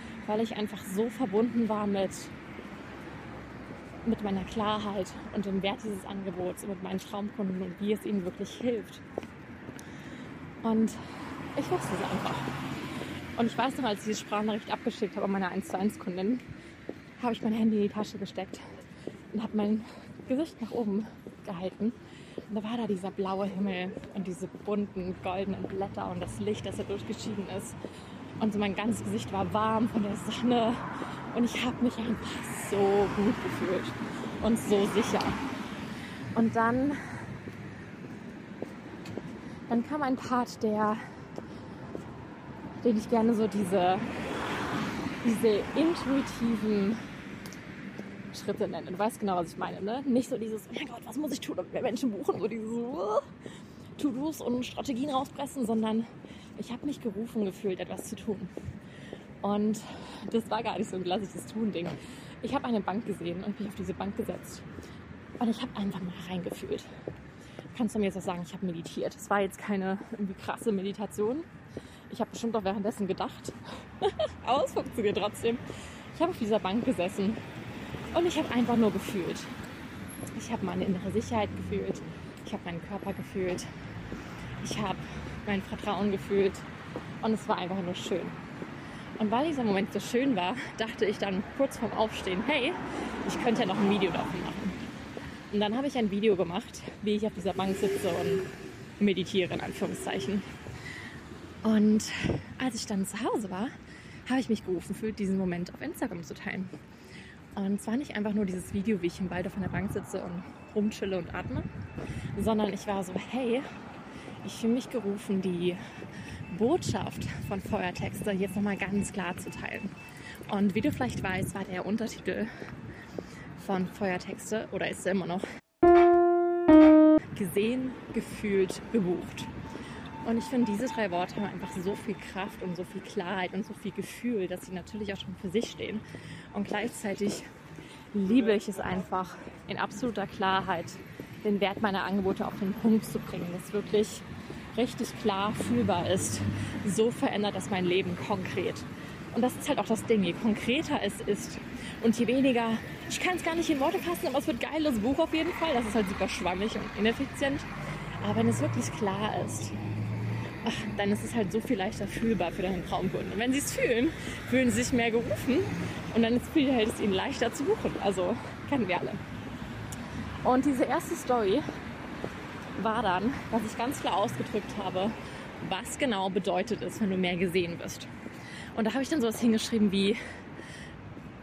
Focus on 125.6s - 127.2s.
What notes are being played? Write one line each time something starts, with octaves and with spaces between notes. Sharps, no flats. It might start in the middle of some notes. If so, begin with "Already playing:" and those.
F4
D#4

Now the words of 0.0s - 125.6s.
weil ich einfach so verbunden war mit, mit meiner Klarheit und dem Wert dieses Angebots und mit meinen Traumkunden und wie es ihnen wirklich hilft. Und ich wusste es einfach. Und ich weiß noch, als ich die Sprachnachricht abgeschickt habe an meine 1 zu 1 Kundin, habe ich mein Handy in die Tasche gesteckt und habe mein Gesicht nach oben gehalten. Da war da dieser blaue Himmel und diese bunten goldenen Blätter und das Licht, das da durchgeschieden ist. Und so mein ganzes Gesicht war warm von der Sonne. Und ich habe mich einfach so gut gefühlt und so sicher. Und dann, dann kam ein Part, der, den ich gerne so diese, diese intuitiven Schritte nenne. Du weißt genau, was ich meine, ne? Nicht so dieses, oh mein Gott, was muss ich tun, damit wir Menschen buchen? So dieses uh, To-Dos und Strategien rauspressen, sondern ich habe mich gerufen gefühlt, etwas zu tun. Und das war gar nicht so ein klassisches Tun-Ding. Ich habe eine Bank gesehen und mich auf diese Bank gesetzt. Und ich habe einfach mal reingefühlt. Kannst du mir jetzt auch sagen, ich habe meditiert. Es war jetzt keine irgendwie krasse Meditation. Ich habe bestimmt auch währenddessen gedacht. Aber es funktioniert trotzdem. Ich habe auf dieser Bank gesessen und ich habe einfach nur gefühlt. Ich habe meine innere Sicherheit gefühlt. Ich habe meinen Körper gefühlt. Ich habe mein Vertrauen gefühlt und es war einfach nur schön. Und weil dieser Moment so schön war, dachte ich dann kurz vorm Aufstehen, hey, ich könnte ja noch ein Video davon machen. Und dann habe ich ein Video gemacht, wie ich auf dieser Bank sitze und meditiere, in Anführungszeichen. Und als ich dann zu Hause war, habe ich mich gerufen, für diesen Moment auf Instagram zu teilen. Und zwar nicht einfach nur dieses Video, wie ich im Wald auf einer Bank sitze und rumchille und atme, sondern ich war so, hey, ich fühle mich gerufen, die Botschaft von Feuertexte jetzt nochmal ganz klar zu teilen. Und wie du vielleicht weißt, war der Untertitel von Feuertexte oder ist er immer noch